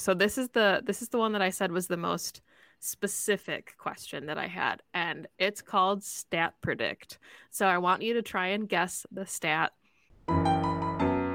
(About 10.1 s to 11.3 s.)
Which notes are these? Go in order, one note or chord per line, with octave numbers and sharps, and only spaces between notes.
F#1 F#2 E3 B5
G5
B5
B5
F#2 F#3 B3 A5